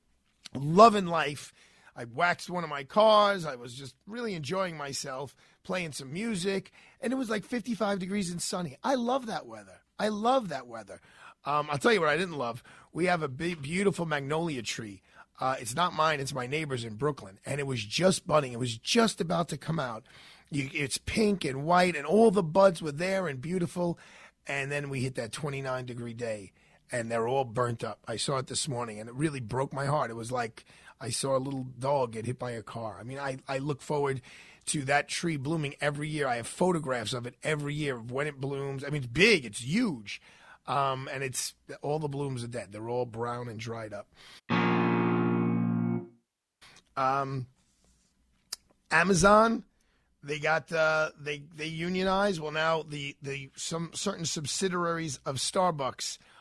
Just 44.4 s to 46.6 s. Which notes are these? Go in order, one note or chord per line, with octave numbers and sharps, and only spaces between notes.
A#2 F3 C#4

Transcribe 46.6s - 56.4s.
Um, Amazon, they got uh, they they unionized. Well, now the the some certain subsidiaries of Starbucks